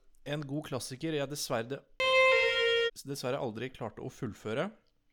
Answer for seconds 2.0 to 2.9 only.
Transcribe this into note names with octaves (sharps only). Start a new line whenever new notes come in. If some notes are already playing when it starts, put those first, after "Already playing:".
Already playing: C5
A#4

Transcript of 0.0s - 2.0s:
En god klassiker jeg dessverre,